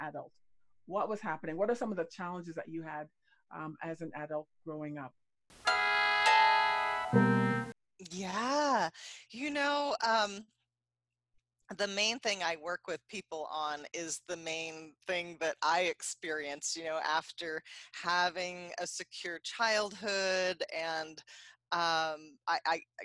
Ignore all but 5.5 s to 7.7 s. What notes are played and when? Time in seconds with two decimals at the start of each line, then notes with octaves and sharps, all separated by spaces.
5.67 G#4 E5 F#5 B5 F6
6.26 D#5 A5
7.13 B2 G3 A#3 C4 A#4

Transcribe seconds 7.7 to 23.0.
Yeah, you know, um, the main thing I work with people on is the main thing that I experienced, you know, after having a secure childhood and um, I, I,